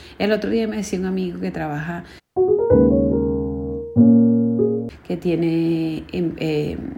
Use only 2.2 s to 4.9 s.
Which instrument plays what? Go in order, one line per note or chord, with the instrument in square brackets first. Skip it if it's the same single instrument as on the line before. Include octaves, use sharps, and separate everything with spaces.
[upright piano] F#4
G#4
A#4
D#2 C#3 G#3 B4
C#5
A#4
A#2 A#3 C#4
G#4